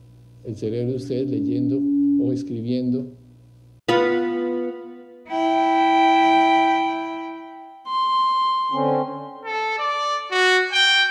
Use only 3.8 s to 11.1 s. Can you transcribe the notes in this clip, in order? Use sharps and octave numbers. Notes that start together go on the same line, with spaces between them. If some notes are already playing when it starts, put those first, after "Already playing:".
B3 F4 B4
E4 G5
C6
D3 C4 C#4
A4
D5
F#4
G5